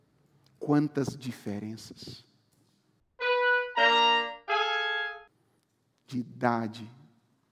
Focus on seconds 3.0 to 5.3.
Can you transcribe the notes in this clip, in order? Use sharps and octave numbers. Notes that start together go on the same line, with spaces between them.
B4
A#3 D4 A#5
G#4 A4 F5 G#5